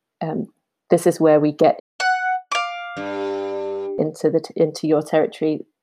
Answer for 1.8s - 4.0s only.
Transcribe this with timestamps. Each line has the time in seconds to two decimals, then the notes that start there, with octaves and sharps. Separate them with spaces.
2.00 F#5
2.52 F5 D6
2.97 G2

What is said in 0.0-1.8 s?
um, this is where we get